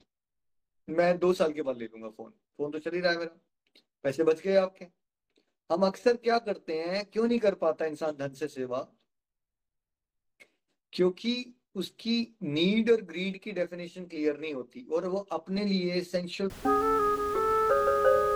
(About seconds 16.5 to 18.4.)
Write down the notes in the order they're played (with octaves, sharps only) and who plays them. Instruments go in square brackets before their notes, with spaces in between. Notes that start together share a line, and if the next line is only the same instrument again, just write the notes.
[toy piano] C#4 [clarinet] G#4
[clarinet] A4
G#4
G#4
[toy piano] G4 [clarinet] A4
[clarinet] G#4 [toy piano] B4 C#5
[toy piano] B4 C#5
C5 D5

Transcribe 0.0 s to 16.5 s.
मैं दो साल के बाद ले लूँगा फ़ोन फ़ोन तो चल ही रहा है मेरा। पैसे बच गए आपके। हम अक्सर क्या करते हैं, क्यों नहीं कर पाता इंसान धन से सेवा? क्योंकि उसकी नीड और ग्रीड की डेफिनेशन क्लियर नहीं होती। और वो अपने लिए सेंशुअल